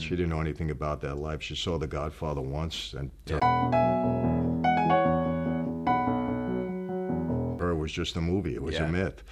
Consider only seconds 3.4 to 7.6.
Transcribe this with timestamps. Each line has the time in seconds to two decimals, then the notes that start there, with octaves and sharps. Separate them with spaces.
3.41 E1 F#5 B5
3.62 B2
3.72 E5 G#5
3.83 F#3
4.03 E1
4.23 E2
4.44 E2
4.64 G#3 F#5
4.77 G#5
4.85 E3 C#5 F#5
5.05 E2
5.25 E2
5.46 E2
5.66 E2
5.86 B1 F#5 B5
6.07 B1
6.27 B1
6.47 F#3
6.68 F#3
6.89 F#3
7.09 E2
7.29 E1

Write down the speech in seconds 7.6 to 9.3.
her, it was just a movie. It was Yeah. a myth.